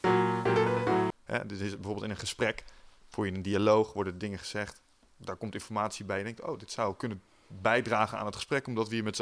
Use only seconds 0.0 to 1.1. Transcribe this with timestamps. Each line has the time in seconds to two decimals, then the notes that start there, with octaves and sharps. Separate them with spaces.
0.04 A#2 F#3 F#4
0.45 A#2 G4
0.48 F#3
0.56 A4
0.66 B4
0.77 B4
0.87 A2 F#3 F#4